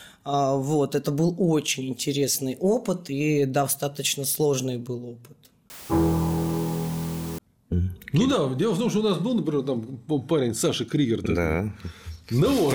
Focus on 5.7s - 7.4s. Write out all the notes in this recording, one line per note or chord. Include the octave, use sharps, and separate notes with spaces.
E1 E2 E3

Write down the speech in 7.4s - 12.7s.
Ну да, дело в том, что у нас был, например, там парень Саша Кригер. такой. Да. Ну вот.